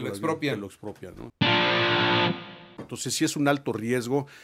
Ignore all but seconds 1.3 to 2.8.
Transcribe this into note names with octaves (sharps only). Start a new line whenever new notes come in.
F3 D4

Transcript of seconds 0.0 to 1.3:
lo expropian. lo expropian ¿no?